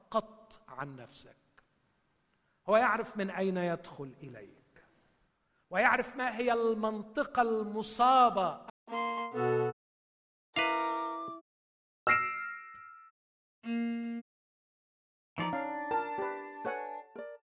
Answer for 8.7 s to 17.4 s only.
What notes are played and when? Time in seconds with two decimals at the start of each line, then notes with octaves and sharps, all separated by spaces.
8.89 A#3 C6
9.33 B2 B3 F#4 A4
10.56 E4 A#4 B4 D#5 F5 D6
12.07 E6 F6 A#6 C7 D7 E7
13.63 A#3
15.38 E3 F3 D#4 D5 A#5
15.53 C#4 D4 F5
15.91 A#4 A5
16.18 G4 B4 D5
16.65 A4 B4 C#5 F#5 G#5
17.15 A#4 D5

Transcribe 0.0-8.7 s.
قط عن نفسك. هو يعرف من أين يدخل إليك. ويعرف ما هي المنطقة المصابة